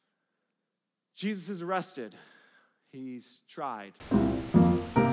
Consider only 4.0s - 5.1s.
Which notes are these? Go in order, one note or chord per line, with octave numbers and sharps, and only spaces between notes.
C2 A#2 G3 C4
F2 F3 A#3
C3 A#3 A#4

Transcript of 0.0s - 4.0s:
Jesus is arrested. He's tried.